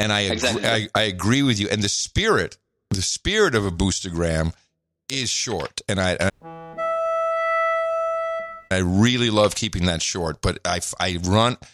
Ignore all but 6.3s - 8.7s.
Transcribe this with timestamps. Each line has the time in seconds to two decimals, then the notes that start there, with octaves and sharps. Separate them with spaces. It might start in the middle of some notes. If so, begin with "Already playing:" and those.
6.42 E3
6.77 E5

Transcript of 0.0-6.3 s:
and I agree, Exactly. I, I agree with you. And the spirit, the spirit of a boostergram is short, and I and